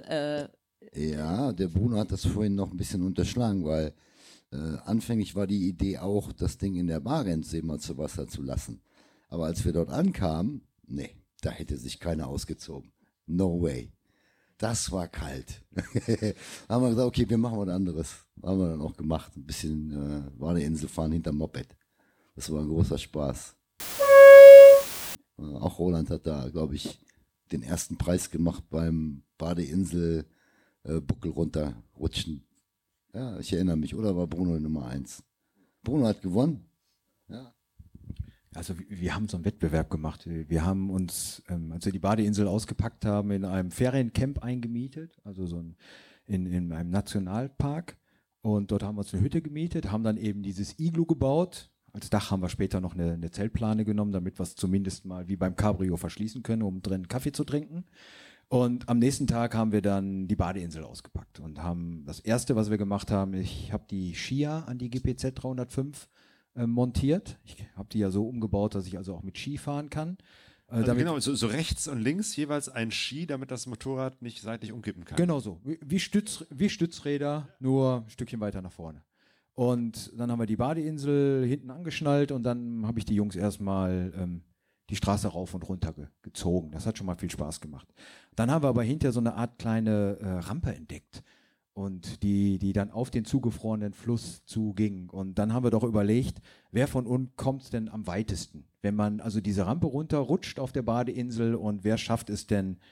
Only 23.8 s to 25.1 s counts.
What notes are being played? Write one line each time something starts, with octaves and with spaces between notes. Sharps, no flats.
C#5